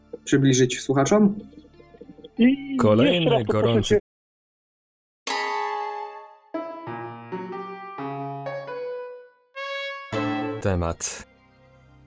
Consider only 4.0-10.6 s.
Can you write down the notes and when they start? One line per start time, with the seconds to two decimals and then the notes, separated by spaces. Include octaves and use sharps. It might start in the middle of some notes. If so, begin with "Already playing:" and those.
5.27 G#4 C#5 D#5 A5 B5
6.54 E4
6.87 A#2
7.32 F#3
7.52 G4
7.98 C#3
8.46 C#5
8.67 B4
9.56 C#5
10.13 A2 D4 E4 A4 C5 E5